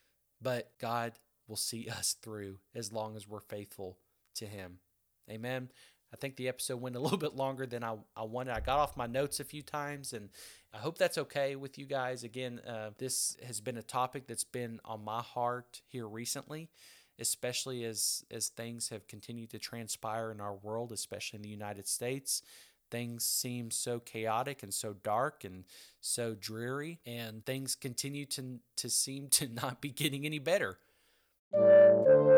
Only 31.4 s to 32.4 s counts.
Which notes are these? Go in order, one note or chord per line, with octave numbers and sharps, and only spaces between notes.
A2 G3 D5
D3 A3 C5